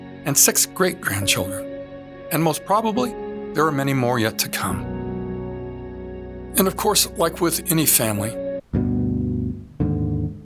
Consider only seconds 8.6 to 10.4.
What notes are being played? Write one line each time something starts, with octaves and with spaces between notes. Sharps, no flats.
D2 G2 B2
D#2 G#2 D3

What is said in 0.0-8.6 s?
and six great grandchildren. And most probably, there are many more yet to come. And of course, like with any family,